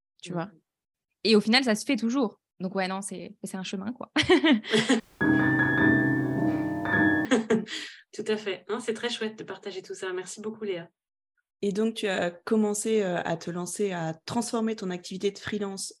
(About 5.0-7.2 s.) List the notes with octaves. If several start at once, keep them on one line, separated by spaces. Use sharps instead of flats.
C#2 C3 D#3 G#6
A6
G#6
C#2 C3 D#3 A6
G2 D#3
A6
G2 D#3 G#6